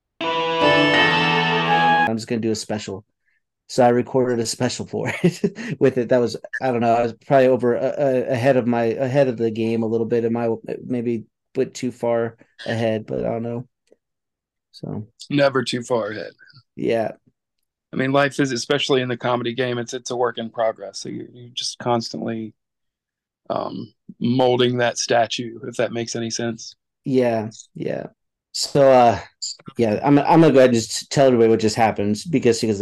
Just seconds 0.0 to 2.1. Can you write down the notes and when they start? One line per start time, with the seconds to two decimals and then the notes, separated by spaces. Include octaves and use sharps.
0.21 E4 B4
0.61 D3 D4 A4
0.94 E2 A#6
1.68 G#5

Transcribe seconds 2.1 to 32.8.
I'm just gonna do a special. So I recorded a special for it with it. That was I don't know. I was probably over uh, ahead of my ahead of the game a little bit. Am I maybe went too far ahead? But I don't know. So never too far ahead. Yeah. I mean, life is especially in the comedy game. It's it's a work in progress. So you you just constantly um, molding that statue. If that makes any sense. Yeah. Yeah. So uh yeah, I'm I'm gonna go ahead and just tell everybody what just happens because because